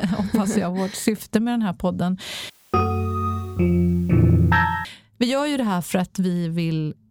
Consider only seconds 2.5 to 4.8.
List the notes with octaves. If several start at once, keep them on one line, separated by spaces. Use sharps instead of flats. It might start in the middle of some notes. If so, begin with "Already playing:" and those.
F#2 A3 F#4 D#6
F2 F3
F2 A#2 D3 E3 F3
A5 A#5 E6 G6 G#6 A#6